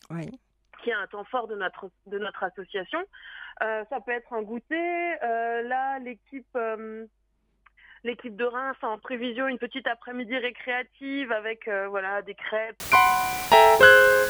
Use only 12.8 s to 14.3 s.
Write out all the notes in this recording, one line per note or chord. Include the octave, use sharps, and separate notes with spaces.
F#5 B5 C6 F#6 D7
A4 E5 G5 G#5 A#5
G#4 C5 E6 F#6 G#6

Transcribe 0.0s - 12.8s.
Oui. qui est un temps fort de notre de notre association. Euh, ça peut être un goûter. Euh, là, l'équipe euh, l'équipe de Reims a en prévision une petite après-midi récréative avec euh, voilà des crêpes